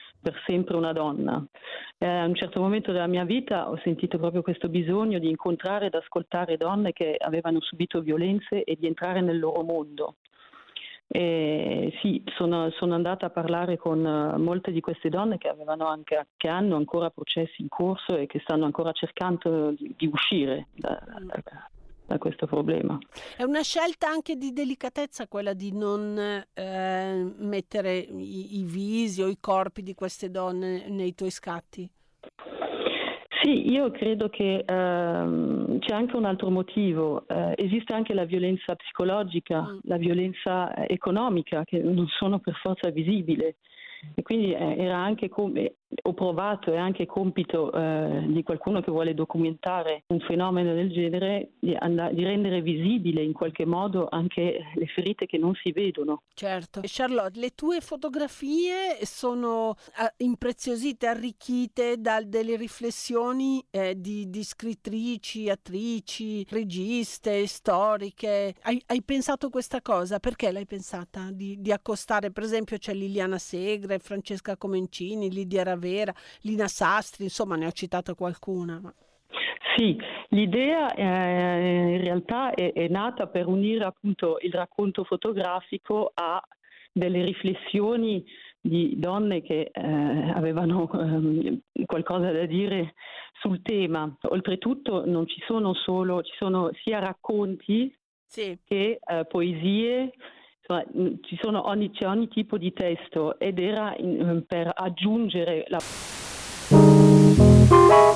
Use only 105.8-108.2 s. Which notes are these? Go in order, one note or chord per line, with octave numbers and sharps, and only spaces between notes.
D3 G3 D#4 G#4
E2 B2 G#3
F4 G4 C6
G#4 D#5 E5 G#5 B5 C#6